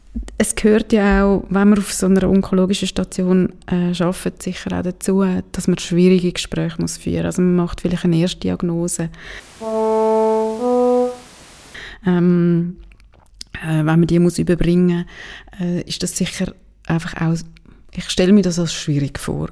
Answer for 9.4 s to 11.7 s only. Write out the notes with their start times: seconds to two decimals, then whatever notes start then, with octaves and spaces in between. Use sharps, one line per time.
9.62 A3
10.60 B3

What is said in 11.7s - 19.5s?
Ähm, äh, wenn man die muss überbringen, äh, ist das sicher einfach auch. Ich stelle mir das als schwierig vor.